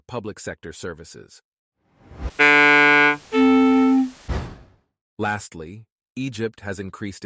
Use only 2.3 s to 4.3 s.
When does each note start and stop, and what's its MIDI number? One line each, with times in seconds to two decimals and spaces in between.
2.40 3.09 50
3.34 4.00 60
3.34 3.94 69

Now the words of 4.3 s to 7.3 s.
Lastly, Egypt has increased